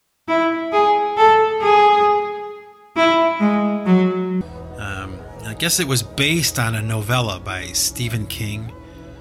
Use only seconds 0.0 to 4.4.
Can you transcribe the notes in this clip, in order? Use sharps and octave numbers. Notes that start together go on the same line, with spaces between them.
E4
G#4
A4
G#4
E4
G#3
F#3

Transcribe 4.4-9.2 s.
Um, I guess it was based on a novella by Stephen King,